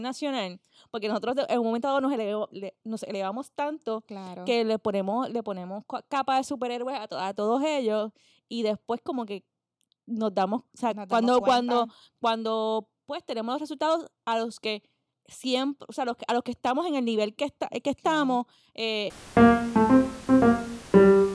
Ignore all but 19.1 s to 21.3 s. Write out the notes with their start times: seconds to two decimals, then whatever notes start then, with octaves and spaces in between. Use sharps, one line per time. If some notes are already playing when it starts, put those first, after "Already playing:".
19.37 A#3
19.76 A3
19.89 C4
20.29 C4
20.42 A#3
20.94 G3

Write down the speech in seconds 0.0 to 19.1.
nacional, porque nosotros de- en un momento dado nos, elevo- le- nos elevamos tanto Claro. que le ponemos le ponemos capa de superhéroes a, to- a todos ellos y después como que nos damos, o sea, Nos damos cuando cuando cuando pues tenemos los resultados a los que siempre, o sea, los que- a los que estamos en el nivel que está, que estamos, eh,